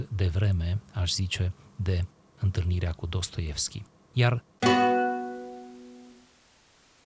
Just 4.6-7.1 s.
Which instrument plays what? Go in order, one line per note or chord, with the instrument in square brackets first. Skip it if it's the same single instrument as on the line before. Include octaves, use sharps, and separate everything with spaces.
[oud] B3 F#4